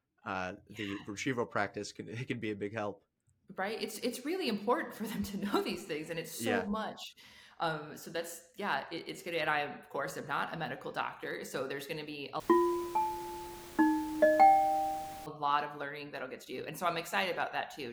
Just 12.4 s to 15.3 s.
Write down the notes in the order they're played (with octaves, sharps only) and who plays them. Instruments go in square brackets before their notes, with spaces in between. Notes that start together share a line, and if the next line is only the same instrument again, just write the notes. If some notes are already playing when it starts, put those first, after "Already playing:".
[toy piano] F4
A5
D#4
D#5
G5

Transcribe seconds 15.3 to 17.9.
lot of learning that I'll get to do. And so I'm excited about that too.